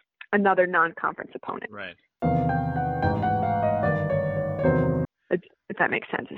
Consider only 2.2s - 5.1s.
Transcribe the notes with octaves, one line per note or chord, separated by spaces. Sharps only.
E2 C3 D#3 F5
G5
F#5
A1 G#2 E3 G5
F#5
F5
D#5
G1 G2 D#3 D5
C#5
C#5
C#5
E2 C3 D#3 F#3 C5